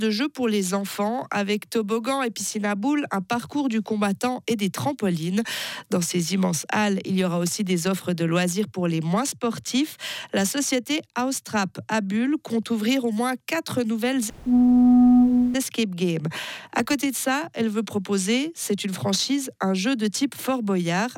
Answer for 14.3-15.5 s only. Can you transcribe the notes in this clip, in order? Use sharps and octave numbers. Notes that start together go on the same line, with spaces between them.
B3